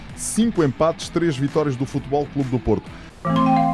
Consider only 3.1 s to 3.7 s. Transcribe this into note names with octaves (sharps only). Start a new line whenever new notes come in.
E3 A3 C4
C6
G5
F5